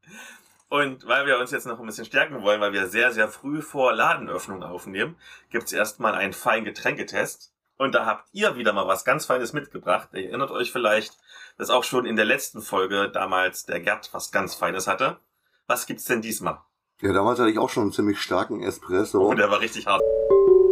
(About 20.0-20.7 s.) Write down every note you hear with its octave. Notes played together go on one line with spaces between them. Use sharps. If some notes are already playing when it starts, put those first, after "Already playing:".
Already playing: A4 C#5 D5
G4
F#4